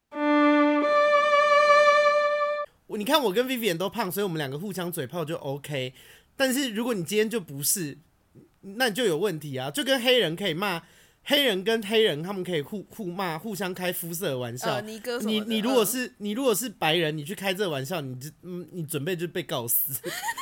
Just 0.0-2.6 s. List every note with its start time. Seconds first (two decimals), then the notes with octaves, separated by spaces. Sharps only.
0.16 D4
0.87 D5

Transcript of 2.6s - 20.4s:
你看我跟 Vivian 都胖，所以我们两个互相嘴炮就 OK。但是如果你今天就不是，那你就有问题啊！就跟黑人可以骂黑人跟黑人，他们可以互互骂，互相开肤色的玩笑。呃、你你你如果是你如果是白人，你去开这个玩笑，你就嗯，你准备就被告死。